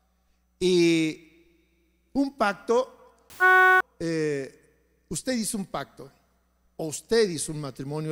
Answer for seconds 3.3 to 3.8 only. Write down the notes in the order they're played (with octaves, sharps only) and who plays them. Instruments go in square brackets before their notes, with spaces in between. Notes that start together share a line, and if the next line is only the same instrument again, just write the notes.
[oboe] F#4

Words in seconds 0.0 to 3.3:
Y un pacto,